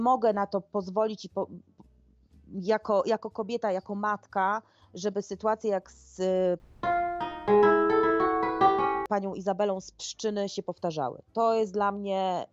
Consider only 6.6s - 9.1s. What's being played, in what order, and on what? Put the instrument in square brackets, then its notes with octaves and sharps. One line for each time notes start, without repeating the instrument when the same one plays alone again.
[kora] F4
D#4
G#3
E4
A4
E4
F#4
B4
G4
C#4